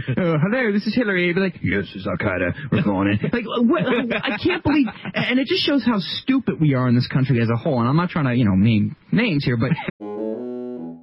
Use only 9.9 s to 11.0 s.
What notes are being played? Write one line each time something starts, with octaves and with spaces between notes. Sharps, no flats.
G#2
A2
B2
E2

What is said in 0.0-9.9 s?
Uh, hello, this is Hillary. You'd be like, yes, it's Al Qaeda. We're going in. Like, what, I can't believe, and it just shows how stupid we are in this country as a whole. And I'm not trying to, you know, name names here, but